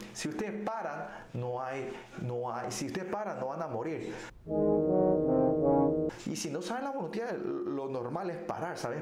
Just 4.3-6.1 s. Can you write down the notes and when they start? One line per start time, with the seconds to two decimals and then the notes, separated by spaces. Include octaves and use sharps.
4.48 E2 D#3 G#3
4.85 F#3
5.23 C3 C4
5.60 C#3 C#4